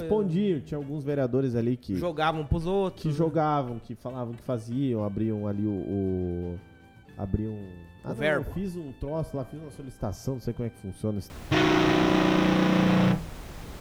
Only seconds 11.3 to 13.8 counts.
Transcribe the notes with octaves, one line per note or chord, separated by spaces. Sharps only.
D#3 F#3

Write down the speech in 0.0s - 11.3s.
respondiam, tinha alguns vereadores ali que Jogavam pros outros. que jogavam, que falavam que faziam, abriam ali o. o abriam. Ah, não, verbo. eu fiz um troço lá, fiz uma solicitação, não sei como é que funciona esse